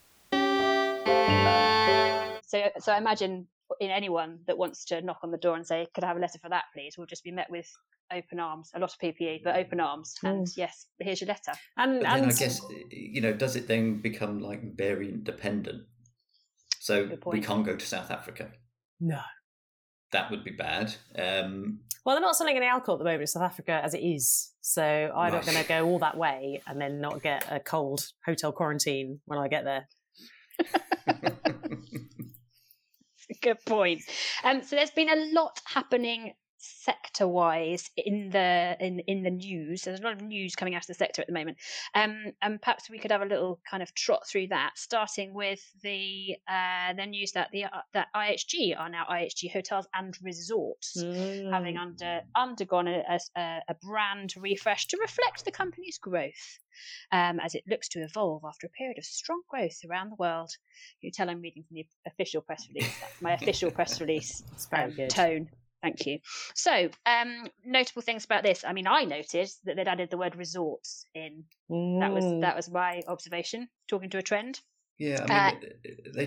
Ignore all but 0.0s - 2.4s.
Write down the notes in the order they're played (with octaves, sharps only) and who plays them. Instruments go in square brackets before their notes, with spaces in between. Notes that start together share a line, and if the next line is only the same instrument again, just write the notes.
[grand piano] C#4 [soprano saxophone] G4
[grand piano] E5 D6
[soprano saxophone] A3 [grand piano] G4 C5 F5
[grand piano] G2 F7
F5 G5 F#6
G4 C#5 E5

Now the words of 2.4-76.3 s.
so so I imagine in anyone that wants to knock on the door and say, Could I have a letter for that, please? will just be met with open arms, a lot of PPE, but open arms. And yes, here's your letter. And But then and I guess you know, does it then become like variant dependent? So we can't go to South Africa. no. That would be bad. Um, Well, they're not selling any alcohol at the moment in South Africa as it is, so I'm not going to go all that way and then not get a cold hotel quarantine when I get there. Good point. Um, so there's been a lot happening sector-wise in the in in the news. There's a lot of news coming out of the sector at the moment, um, and perhaps we could have a little kind of trot through that, starting with the uh, the news that the uh, that IHG are now IHG Hotels and Resorts. Having Mm. under undergone a, a, a brand refresh to reflect the company's growth, um, as it looks to evolve after a period of strong growth around the world. You tell I'm reading from the official press release. That's my official press release it's very um, good. tone. Thank you. So, um, notable things about this. I mean, I noticed that they'd added the word resorts in. That was Mm. that was my observation. Talking to a trend. yeah, Uh, I mean, they